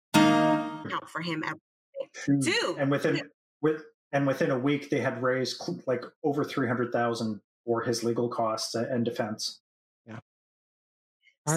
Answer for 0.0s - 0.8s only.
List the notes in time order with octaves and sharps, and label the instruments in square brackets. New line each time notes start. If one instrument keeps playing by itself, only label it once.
[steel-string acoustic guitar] D#3 A#3 D#4